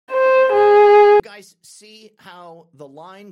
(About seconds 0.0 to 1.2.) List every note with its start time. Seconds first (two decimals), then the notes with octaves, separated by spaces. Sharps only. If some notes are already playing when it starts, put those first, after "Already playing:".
0.12 C5
0.53 G#4